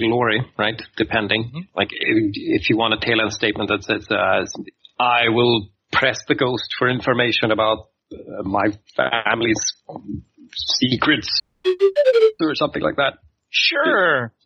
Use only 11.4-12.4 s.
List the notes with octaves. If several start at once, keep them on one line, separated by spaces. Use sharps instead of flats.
F#4
G4
D5
C5
A#4
A4